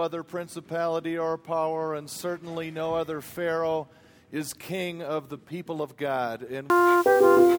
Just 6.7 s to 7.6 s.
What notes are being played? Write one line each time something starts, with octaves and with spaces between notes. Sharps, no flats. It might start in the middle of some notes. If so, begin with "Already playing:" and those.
Already playing: F4
G4 B4
F4 G4
F4